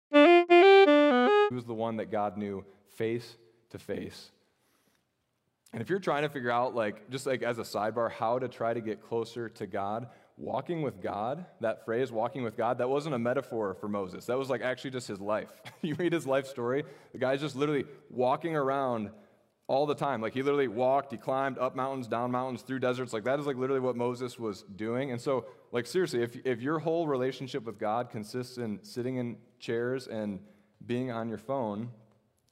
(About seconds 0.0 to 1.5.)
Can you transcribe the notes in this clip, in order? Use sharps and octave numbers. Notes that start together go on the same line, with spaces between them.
D4
F4
F4
G4
D4
B3
G#4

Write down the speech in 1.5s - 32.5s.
was the one that God knew face to face. And if you're trying to figure out, like, just like as a sidebar, how to try to get closer to God, walking with God, that phrase, walking with God, that wasn't a metaphor for Moses. That was like actually just his life. you read his life story, the guy's just literally walking around all the time. Like, he literally walked, he climbed up mountains, down mountains, through deserts. Like, that is like literally what Moses was doing. And so, like, seriously, if, if your whole relationship with God consists in sitting in chairs and being on your phone,